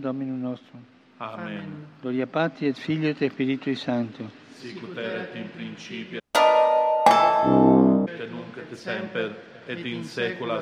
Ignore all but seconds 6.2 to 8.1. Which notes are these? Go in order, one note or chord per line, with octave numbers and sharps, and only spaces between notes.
B3 D4 A#4 D#5 A5
E3 A4 G#5
C2 D4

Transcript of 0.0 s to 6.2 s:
Dominum nostrum. Amen. Gloria Patri et Filio et Spiritui Sancto. Sicut erat in principio